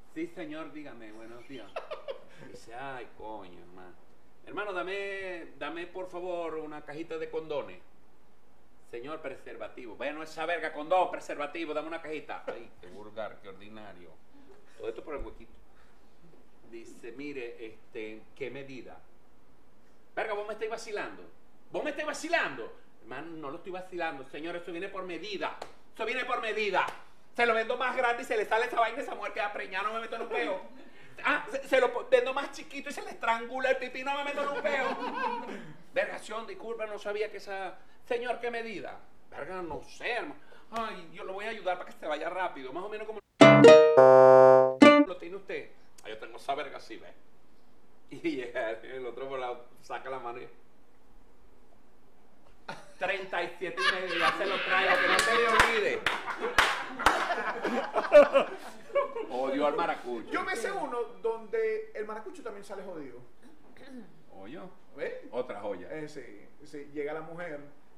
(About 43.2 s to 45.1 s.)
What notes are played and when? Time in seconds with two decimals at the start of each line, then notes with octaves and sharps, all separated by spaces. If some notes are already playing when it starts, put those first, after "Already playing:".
43.41 C#2 D4 E5
43.64 A#4 D#5
43.97 C3
44.82 D4 D5